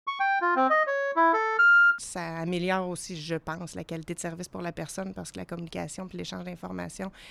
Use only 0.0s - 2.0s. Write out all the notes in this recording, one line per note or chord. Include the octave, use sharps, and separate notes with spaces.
C#6
G5
F4
C4
D#5
C#5
E4
A4
F6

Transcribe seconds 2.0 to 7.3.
Ça améliore aussi, je pense, la qualité de service pour la personne parce que la communication puis l'échange d'informations